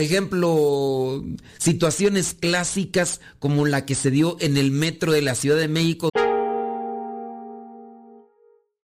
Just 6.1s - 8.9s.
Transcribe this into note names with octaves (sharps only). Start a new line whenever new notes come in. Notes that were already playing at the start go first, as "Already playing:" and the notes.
A#3 G4 G#4 A#4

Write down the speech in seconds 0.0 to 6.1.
ejemplo, situaciones clásicas como la que se dio en el metro de la Ciudad de México,